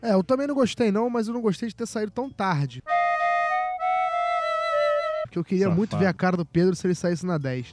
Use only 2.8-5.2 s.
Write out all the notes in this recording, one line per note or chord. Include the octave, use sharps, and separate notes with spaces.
D#5 F5
F5
F#5
E5 F#5
F5
D#5
D5
D#5